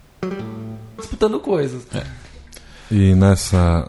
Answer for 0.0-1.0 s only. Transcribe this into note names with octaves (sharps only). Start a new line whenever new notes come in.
F#3
G3
A2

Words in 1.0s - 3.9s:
disputando coisas. E nessa,